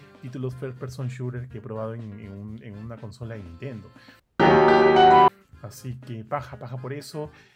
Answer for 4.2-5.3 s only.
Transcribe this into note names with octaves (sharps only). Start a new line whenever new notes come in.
D#2 D#3 F#3 G4
G4
G4
F#5
B5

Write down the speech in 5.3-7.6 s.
Así que paja, paja por eso.